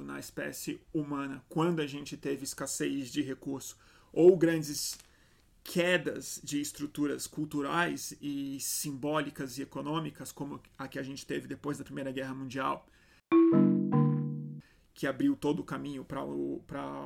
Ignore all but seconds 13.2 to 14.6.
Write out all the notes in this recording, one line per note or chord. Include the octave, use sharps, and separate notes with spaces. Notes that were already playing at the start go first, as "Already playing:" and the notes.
E4
D3 G3 B3 D4
D3 A#3 D4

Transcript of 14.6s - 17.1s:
que abriu todo o caminho para o, para